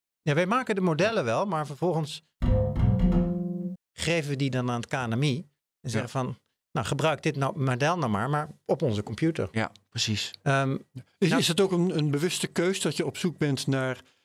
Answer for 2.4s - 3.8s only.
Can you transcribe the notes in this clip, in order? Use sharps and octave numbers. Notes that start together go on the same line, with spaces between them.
D2 G#2
B1 G#2
F3 G3
F3 G3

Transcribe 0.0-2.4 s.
Ja, wij maken de modellen wel, maar vervolgens